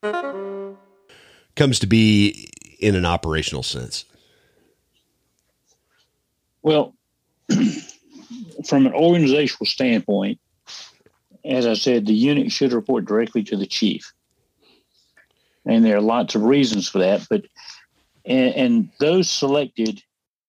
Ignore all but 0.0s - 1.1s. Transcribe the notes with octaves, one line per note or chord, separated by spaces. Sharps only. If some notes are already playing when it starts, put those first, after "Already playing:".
G#3
F4
C#4
G3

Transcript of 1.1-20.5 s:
comes to be in an operational sense. Well. from an organizational standpoint, as I said, the unit should report directly to the chief. And there are lots of reasons for that, but and, and those selected